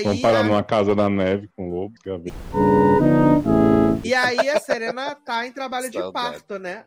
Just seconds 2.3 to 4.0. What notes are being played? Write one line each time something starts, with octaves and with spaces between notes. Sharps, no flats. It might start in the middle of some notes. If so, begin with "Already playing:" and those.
G2 A#2 C#3 G#4 B4 A#5
D3 F3 B3 D4 D#4
A1 E2 A2 C3 G#4 E5